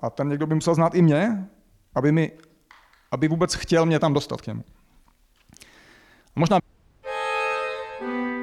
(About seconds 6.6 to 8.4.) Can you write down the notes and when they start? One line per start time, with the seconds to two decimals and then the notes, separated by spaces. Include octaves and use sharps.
7.05 A4 C5 D#5 G#5
8.01 B3 G4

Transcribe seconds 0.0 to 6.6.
a ten někdo by musel znát i mě, aby, mi, aby vůbec chtěl mě tam dostat k němu. Možná